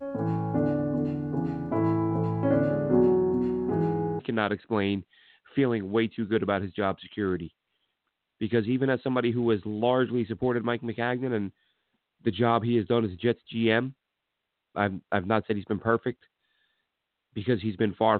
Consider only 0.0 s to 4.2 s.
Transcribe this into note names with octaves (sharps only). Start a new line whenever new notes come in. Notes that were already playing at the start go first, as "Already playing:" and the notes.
Already playing: C#4
A2 E3
E2 D3 D4
E2 D3
E2 C#3 E3
A2 E3 E4
A2 E3
C#4
E2 D3 D4
G#3
E2 B2 F#3
E2 B2
G#2 E3 G#3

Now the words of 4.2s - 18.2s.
cannot explain, feeling way too good about his job security. Because even as somebody who has largely supported Mike Maccagnan and the job he has done as Jets GM, I've I've not said he's been perfect because he's been far